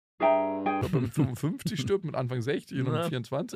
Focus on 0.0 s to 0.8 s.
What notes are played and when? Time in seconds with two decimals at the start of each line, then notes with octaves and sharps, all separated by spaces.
0.20 G2 G#4 E5 G5 A#5
0.66 G#4 G5